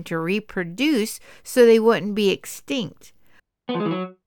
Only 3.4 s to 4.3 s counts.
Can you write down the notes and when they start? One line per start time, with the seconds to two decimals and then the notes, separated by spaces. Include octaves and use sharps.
3.69 B3
3.74 F3
3.80 G#3
3.85 E3
3.91 F#3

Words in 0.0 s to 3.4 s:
to reproduce so they wouldn't be extinct.